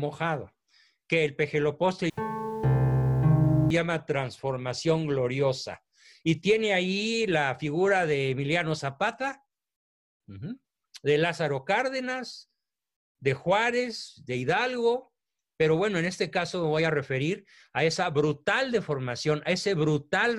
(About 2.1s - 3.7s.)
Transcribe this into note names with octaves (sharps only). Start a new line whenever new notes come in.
A3
C2
D#3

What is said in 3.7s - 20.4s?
llama transformación gloriosa. Y tiene ahí la figura de Emiliano Zapata, de Lázaro Cárdenas, de Juárez, de Hidalgo, pero bueno, en este caso me voy a referir a esa brutal deformación, a ese brutal